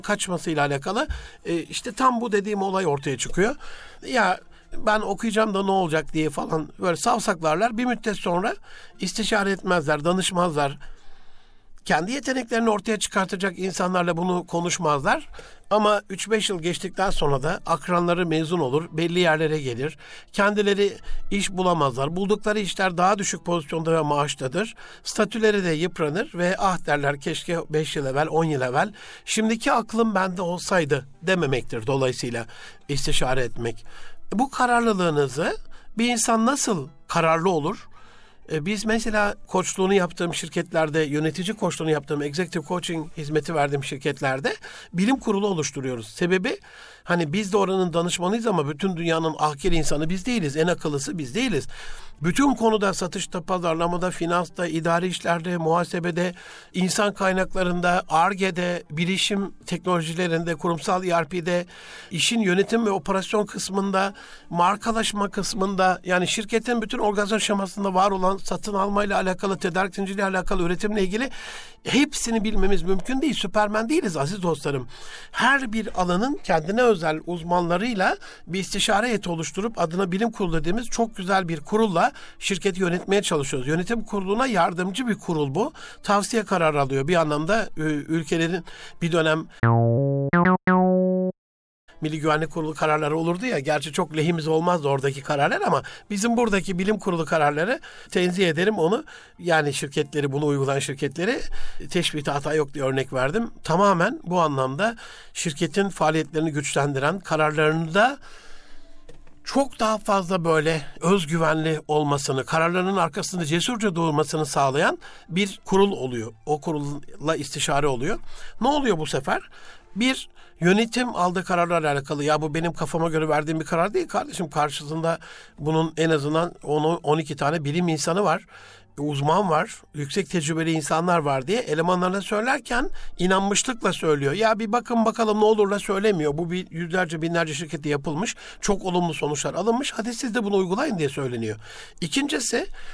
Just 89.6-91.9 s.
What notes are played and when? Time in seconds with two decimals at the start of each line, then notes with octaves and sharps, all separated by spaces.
89.63 A#2
89.97 C#3
90.33 F3
90.45 F#3
90.67 F#3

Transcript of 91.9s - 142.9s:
Milli Güvenlik Kurulu kararları olurdu ya. Gerçi çok lehimiz olmazdı oradaki kararlar ama bizim buradaki bilim kurulu kararları tenzih ederim onu. Yani şirketleri bunu uygulayan şirketleri teşbihte hata yok diye örnek verdim. Tamamen bu anlamda şirketin faaliyetlerini güçlendiren kararlarını da çok daha fazla böyle özgüvenli olmasını, kararlarının arkasında cesurca durmasını sağlayan bir kurul oluyor. O kurulla istişare oluyor. Ne oluyor bu sefer? Bir, yönetim aldığı kararlarla alakalı. Ya bu benim kafama göre verdiğim bir karar değil kardeşim. Karşısında bunun en azından 10-12 tane bilim insanı var uzman var, yüksek tecrübeli insanlar var diye elemanlarına söylerken inanmışlıkla söylüyor. Ya bir bakın bakalım ne olurla söylemiyor. Bu bir yüzlerce binlerce şirkette yapılmış. Çok olumlu sonuçlar alınmış. Hadi siz de bunu uygulayın diye söyleniyor. İkincisi